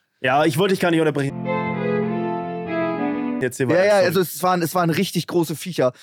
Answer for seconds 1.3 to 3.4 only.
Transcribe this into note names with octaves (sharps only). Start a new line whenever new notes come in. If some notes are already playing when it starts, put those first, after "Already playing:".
Already playing: C3 F3 A3
A4 C5
G#4 B4
F4 A4
E4 G#4
B3 D4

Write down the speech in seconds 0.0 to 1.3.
Ja, ich wollte dich gar nicht unterbrechen.